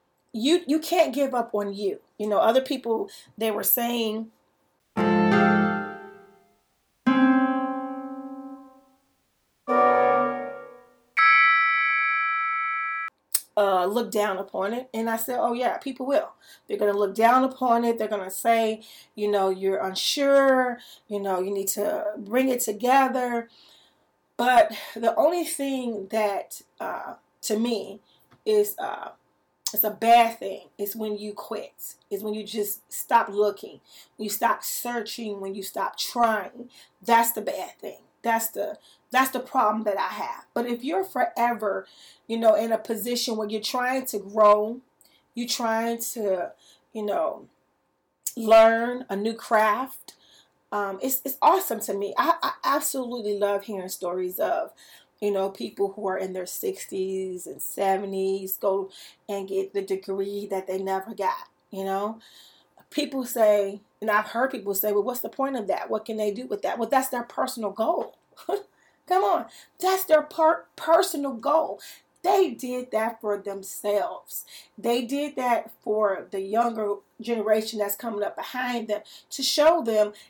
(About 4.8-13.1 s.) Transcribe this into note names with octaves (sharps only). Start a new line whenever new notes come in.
G#2 F3 G#3 A4
G4 G#4 F5
C4 C#4
D2 B3 A#4 C#5 D5
E6 G#6 B6 C#7 D7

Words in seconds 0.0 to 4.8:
You you can't give up on you. You know, other people they were saying